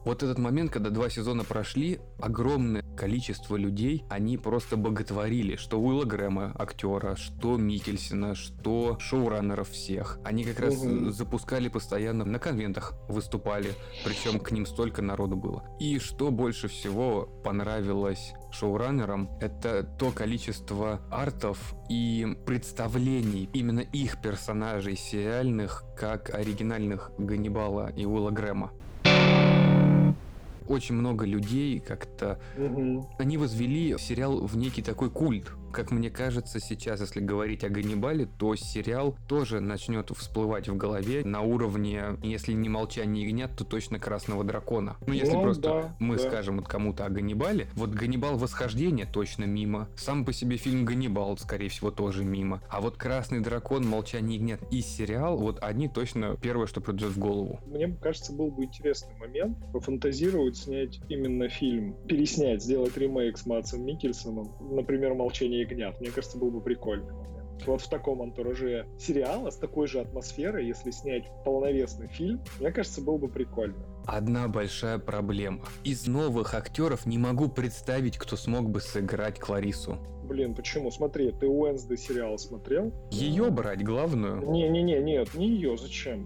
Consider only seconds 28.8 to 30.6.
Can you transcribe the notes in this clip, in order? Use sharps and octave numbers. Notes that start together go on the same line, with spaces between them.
D3 F#3 D4 F#4 C5 D5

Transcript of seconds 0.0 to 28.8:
Вот этот момент, когда когда два сезона прошли, огромное количество людей, они просто боготворили, что Уилла Грэма, актера, что Микельсона, что шоураннеров всех. Они как раз угу. запускали постоянно на конвентах, выступали, причем к ним столько народу было. И что больше всего понравилось шоураннерам, это то количество артов и представлений именно их персонажей сериальных, как оригинальных Ганнибала и Уилла Грэма.